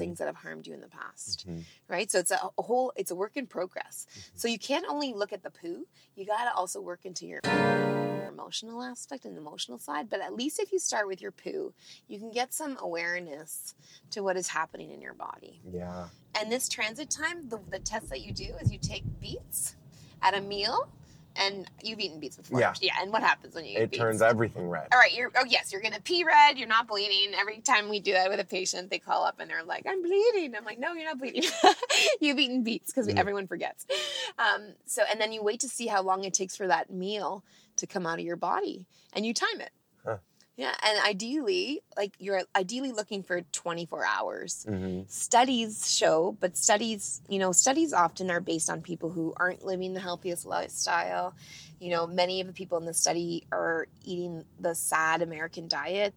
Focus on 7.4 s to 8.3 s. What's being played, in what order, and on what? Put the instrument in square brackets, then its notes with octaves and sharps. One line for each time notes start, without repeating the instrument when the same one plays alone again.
[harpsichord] C#3 F#3 A#3 [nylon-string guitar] G3 D4 [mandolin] F4 G4 B4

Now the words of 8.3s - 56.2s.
emotional aspect and emotional side but at least if you start with your poo you can get some awareness to what is happening in your body. Yeah. and this transit time the, the test that you do is you take beets at a meal and you've eaten beets before Yeah. yeah and what happens when you eat It beets? turns everything red. all right, you're oh yes, you're gonna pee red, you're not bleeding. Every time we do that with a patient, they call up and they're like, I'm bleeding. I'm like, no, you're not bleeding. You've eaten beets because everyone forgets. Um, so and then you wait to see how long it takes for that meal to come out of your body and you time it. Yeah, and ideally, like you're ideally looking for 24 hours. Mm-hmm. Studies show, but studies, you know, studies often are based on people who aren't living the healthiest lifestyle. You know, many of the people in the study are eating the sad American diet,